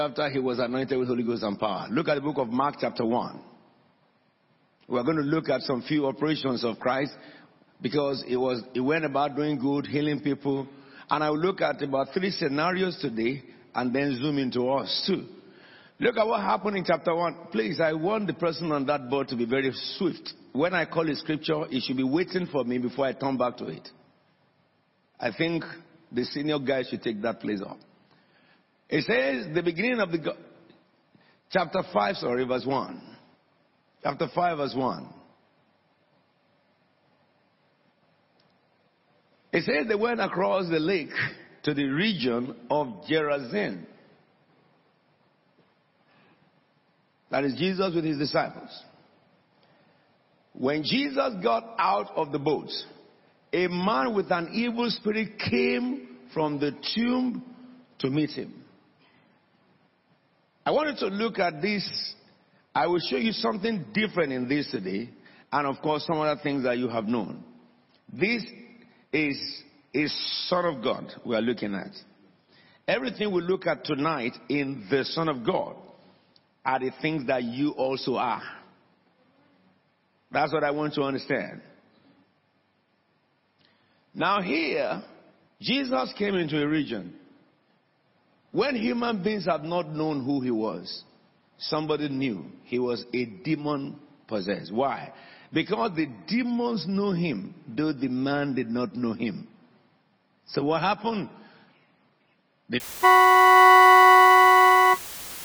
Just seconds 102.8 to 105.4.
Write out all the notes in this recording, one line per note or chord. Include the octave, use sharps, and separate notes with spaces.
F#4 B5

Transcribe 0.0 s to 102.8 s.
after he was anointed with Holy Ghost and power. Look at the book of Mark, chapter 1. We're going to look at some few operations of Christ because it was he went about doing good, healing people. And I'll look at about three scenarios today and then zoom into us too. Look at what happened in chapter 1. Please, I want the person on that board to be very swift. When I call a scripture, it should be waiting for me before I turn back to it. I think the senior guy should take that place up. It says the beginning of the chapter 5, sorry, verse 1. Chapter 5, verse 1. It says they went across the lake to the region of Gerasene. That is Jesus with his disciples. When Jesus got out of the boat, a man with an evil spirit came from the tomb to meet him. I wanted to look at this. I will show you something different in this today, and of course, some other things that you have known. This is a Son of God we are looking at. Everything we look at tonight in the Son of God are the things that you also are. That's what I want to understand. Now, here, Jesus came into a region when human beings had not known who he was. Somebody knew he was a demon possessed. Why? Because the demons knew him, though the man did not know him. So what happened? They